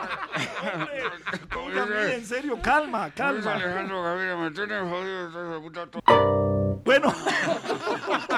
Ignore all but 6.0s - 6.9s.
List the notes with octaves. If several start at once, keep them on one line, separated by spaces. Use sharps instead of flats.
C2 G2 A#4 D5 A#5 B5